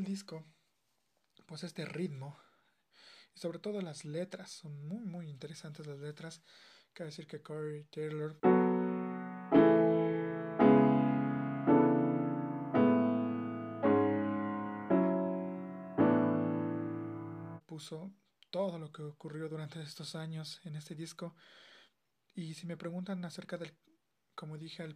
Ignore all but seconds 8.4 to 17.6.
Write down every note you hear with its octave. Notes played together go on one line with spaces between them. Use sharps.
F#3 B3 F#4 A4
E3 A3 E4 G#4
C#3 G#3 B3 E4 G#4
C#3 E3 B3 D4 A4
A2 G#3 B3 E4
G#2 G#3 C#4
F#3 C#4 E4
A2 E3 B3 D4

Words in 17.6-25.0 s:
puso todo lo que ocurrió durante estos años en este disco. Y si me preguntan acerca del, como dije al